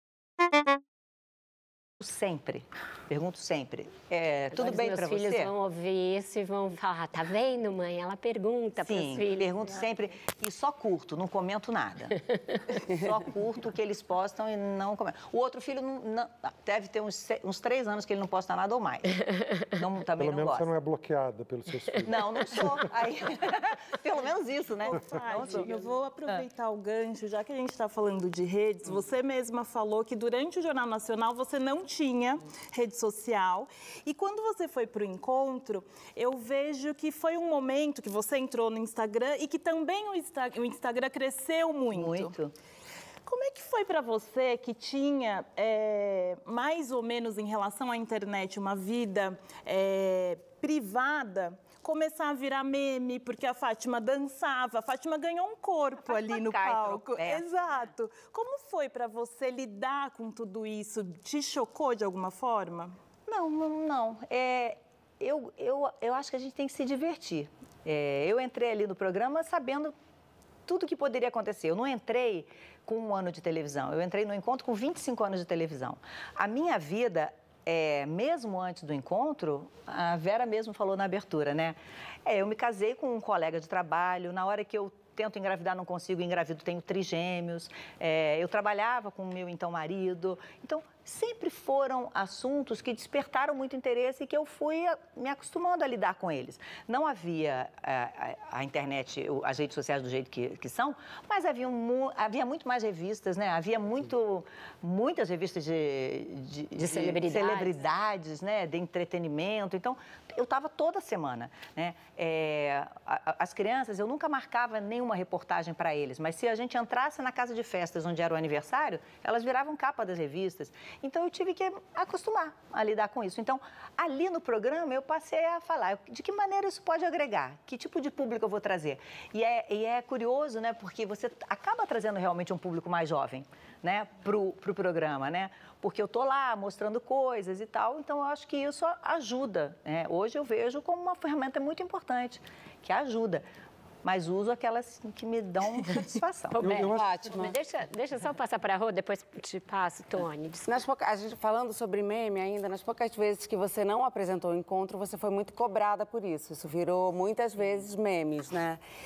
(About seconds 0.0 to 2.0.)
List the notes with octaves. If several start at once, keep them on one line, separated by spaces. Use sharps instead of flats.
F4
D4
C#4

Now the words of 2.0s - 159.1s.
sempre, pergunto sempre, é, tudo Agora bem os para meus você? filhos vão ouvir isso e vão falar, tá vendo, mãe? Ela pergunta para os Sim, filhos. pergunto sempre e só curto, não comento nada. só curto o que eles postam e não comento. O outro filho não, não- deve ter uns, uns três anos que ele não posta nada ou mais. Não, também Pelo não menos gosta. você não é bloqueada pelos seus filhos. Não, não sou. Aí, pelo menos isso, né? Fátima, sou. eu vou aproveitar o gancho, já que a gente está falando de redes. Você mesma falou que durante o Jornal Nacional você não tinha rede social. E quando você foi para o encontro, eu vejo que foi um momento que você entrou no Instagram e que também o Instagram cresceu muito. Muito. Como é que foi para você que tinha, é, mais ou menos em relação à internet, uma vida é, privada, começar a virar meme, porque a Fátima dançava, a Fátima ganhou um corpo ali no cai, palco. Exato. Como foi para você lidar com tudo isso? Te chocou de alguma forma? Não, não, não. É, eu, eu, eu acho que a gente tem que se divertir. É, eu entrei ali no programa sabendo tudo que poderia acontecer. Eu não entrei com um ano de televisão, eu entrei no encontro com 25 anos de televisão. A minha vida, é, mesmo antes do encontro, a Vera mesmo falou na abertura, né? É, eu me casei com um colega de trabalho, na hora que eu tento engravidar, não consigo, engravido, tenho trigêmeos. É, eu trabalhava com o meu então marido. Então, sempre foram assuntos que despertaram muito interesse e que eu fui a- me acostumando a lidar com eles. Não havia a, a- a internet, as redes sociais do jeito que, que são, mas havia, mu- havia muito mais revistas, né? Havia muito, muitas revistas de, de, De celebridades. celebridades, né? De entretenimento. Então, eu estava toda semana, né? É, as crianças, eu nunca marcava nenhuma reportagem para eles, mas se a gente entrasse na casa de festas onde era o aniversário, elas viravam capa das revistas. Então, eu tive que acostumar a lidar com isso. Então, ali no programa, eu passei a falar de que maneira isso pode agregar, que tipo de público eu vou trazer. E é, e é curioso, né? Porque você acaba trazendo realmente um público mais jovem, né? Pro, pro programa, né? Porque eu tô lá mostrando coisas e tal, então eu acho que isso ajuda. Né? Hoje eu vejo como uma ferramenta muito importante, que ajuda. Mas uso aquelas que me dão satisfação. Bé, eu acho- Fátima. Deixa, deixa eu só passar para a Rô, depois te passo, Tony. Nas pouca- a gente falando sobre meme ainda, nas poucas vezes que você não apresentou o encontro, você foi muito cobrada por isso. Isso virou muitas vezes memes, né?